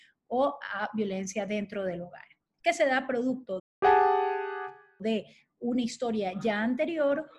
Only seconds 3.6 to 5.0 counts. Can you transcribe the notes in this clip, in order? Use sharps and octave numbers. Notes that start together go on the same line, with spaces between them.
G4 G#4 F#5 G#5 A5